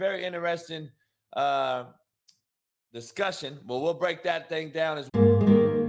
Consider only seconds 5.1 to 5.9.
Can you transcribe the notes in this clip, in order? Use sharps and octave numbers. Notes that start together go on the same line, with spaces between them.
G#2 A#3
G#3
D#3 A#3